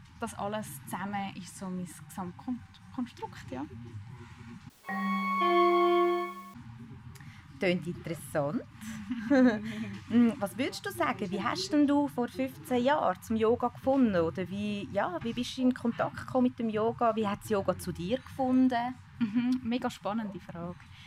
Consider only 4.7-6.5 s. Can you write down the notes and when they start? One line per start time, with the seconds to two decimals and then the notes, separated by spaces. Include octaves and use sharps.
4.89 G3 C#6
5.41 F4